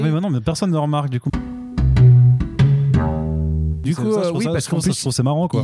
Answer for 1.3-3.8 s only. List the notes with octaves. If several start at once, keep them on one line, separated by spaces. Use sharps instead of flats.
B3
C2
B2
E4
C#3
D#2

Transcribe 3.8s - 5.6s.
Du C'est- coup, ça, je euh, oui, ça- parce qu'en plus, c'est marrant quoi.